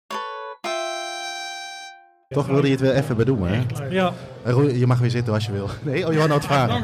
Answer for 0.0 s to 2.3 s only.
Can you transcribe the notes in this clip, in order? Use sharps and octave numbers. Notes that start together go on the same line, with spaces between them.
A4 B4 C#5
F4 E5 G5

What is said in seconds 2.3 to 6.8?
Toch wilde je het weer even benoemen, hè? Ja. Je mag weer zitten als je wil. Nee, oh, je had nou het vragen.